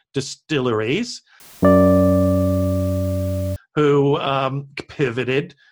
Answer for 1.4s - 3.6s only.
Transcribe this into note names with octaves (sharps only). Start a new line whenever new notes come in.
F#2 D5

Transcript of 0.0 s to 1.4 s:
Distilleries